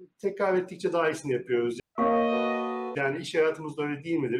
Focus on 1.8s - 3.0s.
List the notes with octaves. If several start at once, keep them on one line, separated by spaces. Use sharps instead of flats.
A#3 C#5 D#5 F5 C#6
F#4 A4 B4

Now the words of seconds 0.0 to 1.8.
tekrar ettikçe daha iyisini yapıyoruz.